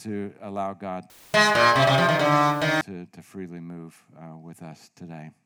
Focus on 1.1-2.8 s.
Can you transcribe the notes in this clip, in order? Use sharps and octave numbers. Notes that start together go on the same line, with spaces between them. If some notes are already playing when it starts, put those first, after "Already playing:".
G#3
A#2
C3
C3
F3
D#3
D3
D#3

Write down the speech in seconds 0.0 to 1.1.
to allow God